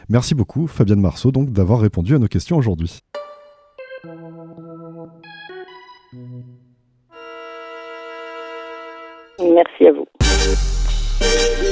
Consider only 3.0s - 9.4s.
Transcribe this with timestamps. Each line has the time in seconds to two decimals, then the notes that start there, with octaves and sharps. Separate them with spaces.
3.15 D5
3.79 C5
4.04 E3
4.57 E3
5.24 G#5
5.49 F#4
5.68 B5
6.12 B2
7.12 E4 A#4 F6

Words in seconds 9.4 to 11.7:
Merci à vous.